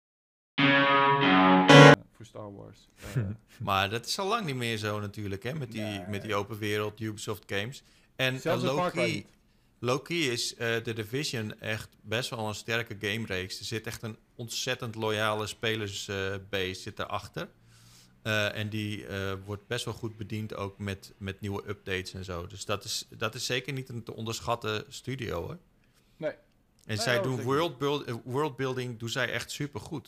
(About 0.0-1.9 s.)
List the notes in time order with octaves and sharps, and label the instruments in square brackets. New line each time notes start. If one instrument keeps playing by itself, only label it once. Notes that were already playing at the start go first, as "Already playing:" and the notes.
[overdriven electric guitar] C#3
F#2
[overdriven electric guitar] A#2 A#3 [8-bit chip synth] D3 C#4 B4